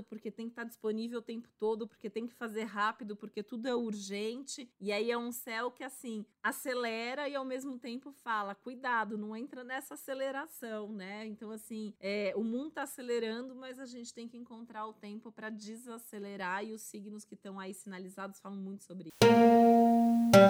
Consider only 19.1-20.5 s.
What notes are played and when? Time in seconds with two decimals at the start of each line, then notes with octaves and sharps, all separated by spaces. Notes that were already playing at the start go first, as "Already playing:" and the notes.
19.22 A#3
20.33 G3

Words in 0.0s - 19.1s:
porque tem que estar disponível o tempo todo, porque tem que fazer rápido, porque tudo é urgente. E aí é um céu que assim acelera e ao mesmo tempo fala: cuidado, não entra nessa essa aceleração, né? Então, assim, é, o mundo está acelerando, mas a gente tem que encontrar o tempo para desacelerar e os signos que estão aí sinalizados falam muito sobre